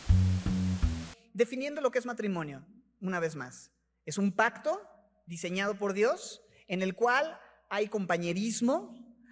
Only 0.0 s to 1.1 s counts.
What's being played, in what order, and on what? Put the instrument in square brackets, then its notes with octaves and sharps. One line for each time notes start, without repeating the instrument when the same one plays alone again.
[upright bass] F#2
F#2
E2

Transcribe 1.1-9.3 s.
definiendo lo que es matrimonio, una vez más. Es un pacto diseñado por Dios en el cual hay compañerismo,